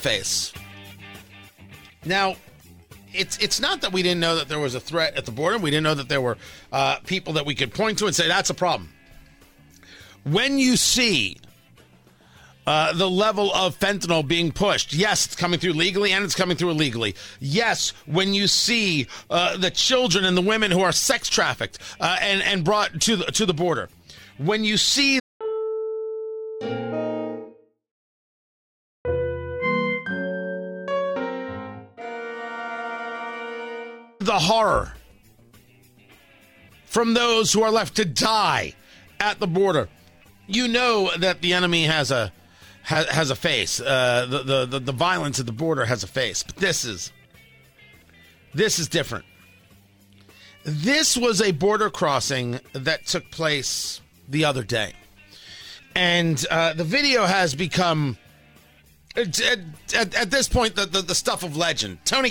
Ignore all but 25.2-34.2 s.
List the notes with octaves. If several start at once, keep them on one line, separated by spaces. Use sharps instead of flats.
A4
A#2 A#3 C4
D#4
E2 C3 F4 B4
E3 G3 A#3 C6
F#3 A3 C#4 G6
C#5
C4 A#4
G#2 F3
A#3 B3 D#4 A#4 F5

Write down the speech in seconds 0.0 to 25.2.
face. Now, it's it's not that we didn't know that there was a threat at the border. We didn't know that there were uh, people that we could point to and say that's a problem. When you see uh, the level of fentanyl being pushed. Yes, it's coming through legally and it's coming through illegally. Yes, when you see uh, the children and the women who are sex trafficked uh, and and brought to the, to the border, when you see